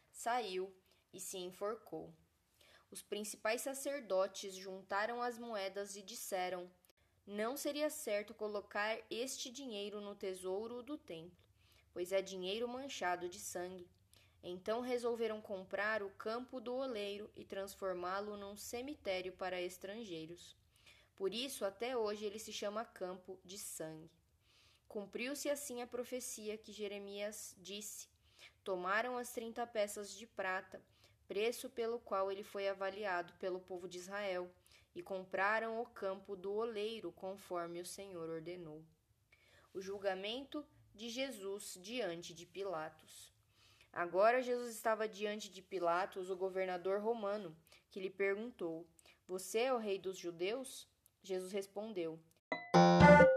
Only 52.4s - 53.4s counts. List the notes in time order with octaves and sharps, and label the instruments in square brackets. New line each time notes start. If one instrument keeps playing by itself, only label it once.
[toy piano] F5
[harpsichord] F2 [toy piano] G5
[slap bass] D#2 F3 F#3 [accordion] D4
[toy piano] C5